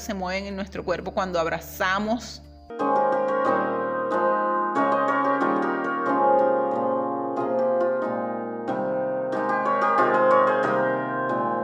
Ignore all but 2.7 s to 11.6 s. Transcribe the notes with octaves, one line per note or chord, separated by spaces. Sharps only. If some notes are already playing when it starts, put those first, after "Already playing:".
Already playing: A#3 D#4 A#4 D#5
D#3 G#3 C#4 G#4 C5
G4 A#4
G4 A#4
A#4 C#5
A#2 G3 C4 D#4 C5 D#5
F3 G#3 D#4
C#3 G#3 D#4 A#4 C#5
C5 D#5
A#4 C#5
G4
D#3 G3 A#3 D#4 F4 G#4
G#4
G4 A#4
A#4 C#5
C#3 F3 G#3 C#4 G#4 C5
G4 A#4
A#2 F3 A#3
C3 F3 A#3 F4 G#4
G4
F4
A#2 G#3 D#4
C3 D#3 G3
D#3 G#3 D#4 G4
G4
A#4 C#5
G4 A#4
C3 D#3 G#3 F4 G#4
G#4 C5
A#4 C#5
G#4 C5
C3 D#3 G3 A#3 G4 A#4
A#2 G#3 C4